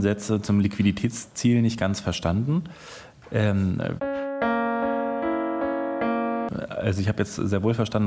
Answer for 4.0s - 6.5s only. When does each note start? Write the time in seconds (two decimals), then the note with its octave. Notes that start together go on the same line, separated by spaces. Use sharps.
4.01 C#4
4.42 A#3
4.82 C#4
5.22 E4
5.61 C#4
6.01 A#3